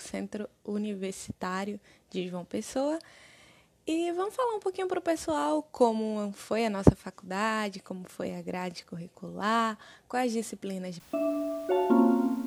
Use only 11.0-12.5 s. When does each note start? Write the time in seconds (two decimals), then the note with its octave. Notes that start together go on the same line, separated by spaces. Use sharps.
11.13 D4 E5
11.69 F#4 C#5 F5 A5
11.90 A#3 C4 C#4 F4